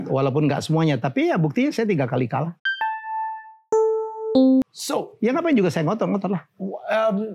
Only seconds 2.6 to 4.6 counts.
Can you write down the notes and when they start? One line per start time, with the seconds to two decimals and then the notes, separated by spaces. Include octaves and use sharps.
2.65 G6
2.81 A5
3.72 A4
4.35 C4